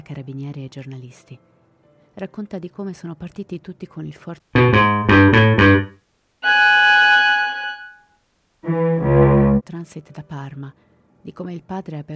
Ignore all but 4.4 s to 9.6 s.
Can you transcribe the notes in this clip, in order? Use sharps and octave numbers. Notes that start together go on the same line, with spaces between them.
B2
G#2
G2
A2
G2
G#5 F#6
E3
C#2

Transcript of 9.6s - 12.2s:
Transit da Parma, di come il padre abbia